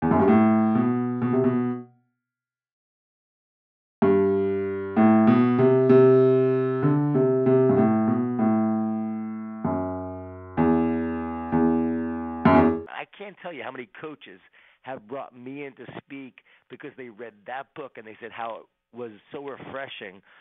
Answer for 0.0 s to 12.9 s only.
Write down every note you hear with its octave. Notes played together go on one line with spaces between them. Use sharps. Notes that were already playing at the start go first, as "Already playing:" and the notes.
E2
F#2
G2
A2
B2
B2
C3
B2
G2
A2
B2
C3
C3
D3
C3
C3
G2
A2
B2
A2
F#2
E2
E2
F#2
E2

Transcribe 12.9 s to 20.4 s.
I can't tell you how many coaches have brought me in to speak because they read that book and they said how it was so refreshing